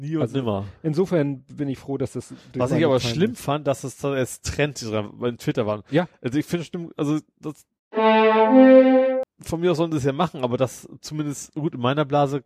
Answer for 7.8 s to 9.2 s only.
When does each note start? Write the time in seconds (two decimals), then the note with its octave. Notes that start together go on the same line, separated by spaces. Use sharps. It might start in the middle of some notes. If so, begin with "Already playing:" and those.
7.97 A3
8.50 C4